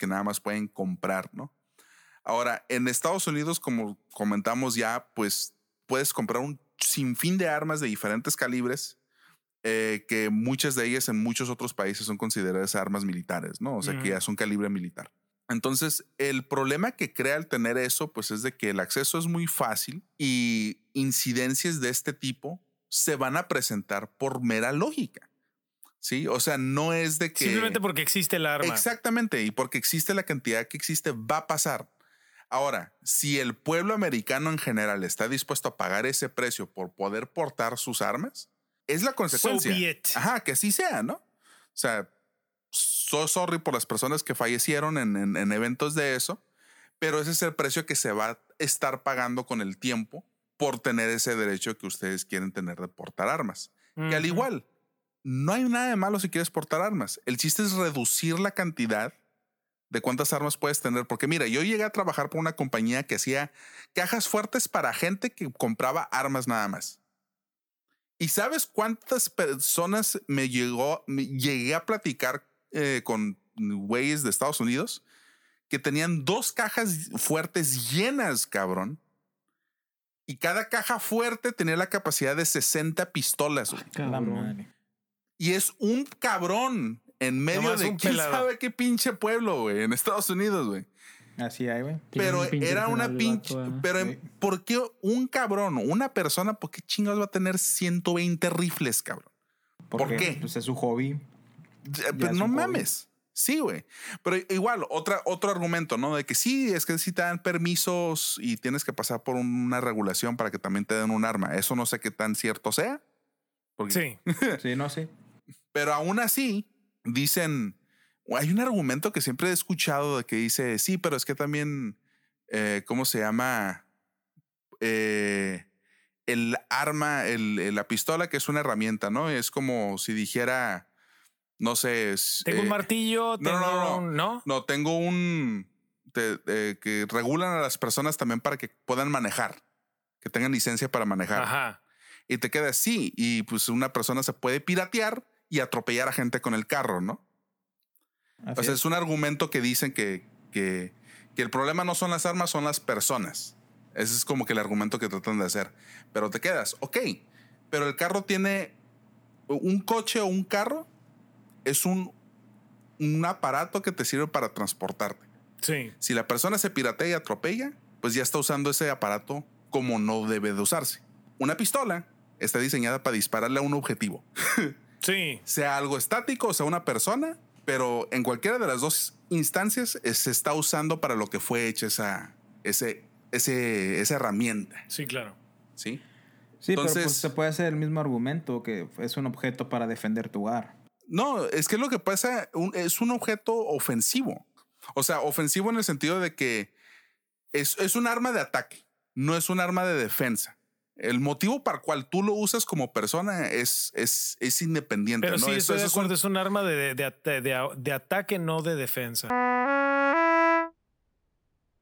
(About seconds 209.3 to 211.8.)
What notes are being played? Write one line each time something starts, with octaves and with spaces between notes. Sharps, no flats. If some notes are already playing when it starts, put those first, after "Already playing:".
Already playing: B3
C#4
E4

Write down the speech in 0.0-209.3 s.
que nada más pueden comprar, ¿no? Ahora, en Estados Unidos, como comentamos ya, pues puedes comprar un sinfín de armas de diferentes calibres, eh, que muchas de ellas en muchos otros países son consideradas armas militares, ¿no? O sea, que ya son calibre militar. Entonces, el problema que crea el tener eso, pues es de que el acceso es muy fácil y incidencias de este tipo se van a presentar por mera lógica. Sí, o sea, no es de que Simplemente porque existe el arma. Exactamente, y porque existe la cantidad que existe, va a pasar. Ahora, si el pueblo americano en general está dispuesto a pagar ese precio por poder portar sus armas, es la consecuencia. So be it. Ajá, que así sea, ¿no? O sea, so sorry por las personas que fallecieron en, en- en eventos de eso, pero ese es el precio que se va a estar pagando con el tiempo por tener ese derecho que ustedes quieren tener de portar armas. Que al igual, no hay nada de malo si quieres portar armas. El chiste es reducir la cantidad de cuántas armas puedes tener. Porque mira, yo llegué a trabajar por una compañía que hacía cajas fuertes para gente que compraba armas nada más. ¿Y sabes cuántas personas me llegó, me llegué a platicar eh, con güeyes de Estados Unidos que tenían dos cajas fuertes llenas, cabrón? Y cada caja fuerte tenía la capacidad de 60 pistolas. madre. Y es un cabrón en medio Nomás de quién pelado. sabe qué pinche pueblo, güey, en Estados Unidos, güey. Así hay, güey. Pero un era una pinche. vato, ¿eh? pero Sí. ¿por qué un cabrón, una persona, por qué chingados va a tener 120 rifles, cabrón? ¿Por Porque, qué? Pues es su hobby. Ya Pero es no mames. Sí, güey. Pero igual, otra, otro argumento, ¿no? De que sí, es que si te dan permisos y tienes que pasar por una regulación para que también te den un arma. Eso no sé qué tan cierto sea. Porque Sí. Sí, no sé. Pero aún así, dicen, hay un argumento que siempre he escuchado de que dice, sí, pero es que también, eh, ¿cómo se llama? Eh, el arma, el- la pistola, que es una herramienta, ¿no? Es como si dijera, no sé. es, Tengo un eh, martillo, no, tengo no, no. un- ¿no? No, tengo un... te- eh, que regulan a las personas también para que puedan manejar, que tengan licencia para manejar Ajá. y te queda así. Y pues una persona se puede piratear y atropellar a gente con el carro, ¿no? Así o sea, es. es un argumento que dicen que, que, que el problema no son las armas, son las personas. Ese es como que el argumento que tratan de hacer. Pero te quedas, ok, pero el carro tiene un coche o un carro, es un, un aparato que te sirve para transportarte. Sí. Si la persona se piratea y atropella, pues ya está usando ese aparato como no debe de usarse. Una pistola está diseñada para dispararle a un objetivo, Sí. sea algo estático o sea una persona, pero en cualquiera de las dos instancias eh, se está usando para lo que fue hecha esa, ese, ese, esa herramienta. Sí, claro. Sí. Sí, pero Entonces- pues se puede hacer el mismo argumento que es un objeto para defender tu hogar. No, es que lo que pasa un- es un objeto ofensivo. O sea, ofensivo en el sentido de que es, es un arma de ataque, no es un arma de defensa. El motivo para el cual tú lo usas como persona es, es, es independiente. Pero ¿no? sí, Eso- estoy de eso es un- acuerdo. Es un arma de, de, de- de- de ataque, no de defensa.